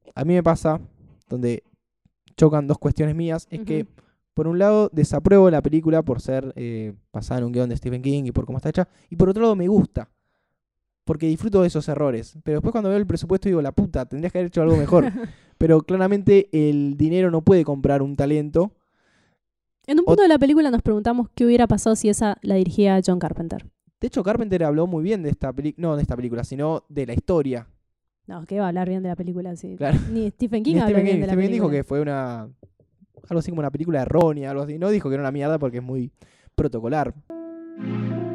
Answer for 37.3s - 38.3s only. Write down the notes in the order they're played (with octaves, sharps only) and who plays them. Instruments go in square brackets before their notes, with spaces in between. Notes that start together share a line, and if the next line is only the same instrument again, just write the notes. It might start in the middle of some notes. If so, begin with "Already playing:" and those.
Already playing: [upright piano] E4
[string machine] A#2 F3 G#3 C4
[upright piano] E4
F4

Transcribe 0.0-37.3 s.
a mí me pasa, donde chocan dos cuestiones mías, es que. Por un lado desapruebo la película por ser eh, basada en un guion de Stephen King y por cómo está hecha, y por otro lado me gusta, porque disfruto de esos errores. Pero después cuando veo el presupuesto digo, la puta, tendrías que haber hecho algo mejor. Pero claramente el dinero no puede comprar un talento. En un punto de la película nos preguntamos qué hubiera pasado si esa la dirigía John Carpenter. De hecho, Carpenter habló muy bien de esta película, no de esta película, sino de la historia. No, que va a hablar bien de la película, sí. Claro. Ni Stephen King Ni habló Stephen bien King, de la Stephen King dijo película. que fue una. Algo así como una película errónea, algo así. No dijo que era una mierda porque es muy protocolar